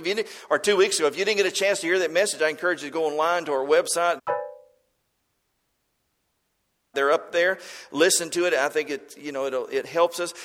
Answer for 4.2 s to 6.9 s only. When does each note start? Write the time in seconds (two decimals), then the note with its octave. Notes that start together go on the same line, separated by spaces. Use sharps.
4.27 B4 C5 D5 G#5 B5 E6